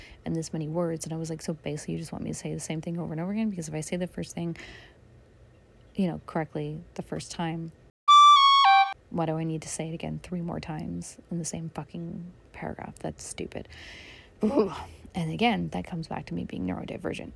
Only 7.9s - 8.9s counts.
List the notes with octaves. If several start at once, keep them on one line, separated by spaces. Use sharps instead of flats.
D6
C#6
G5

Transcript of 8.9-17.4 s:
why do i need to say it again three more times in the same fucking paragraph? That's stupid. Ooh. And again that comes back to me being neurodivergent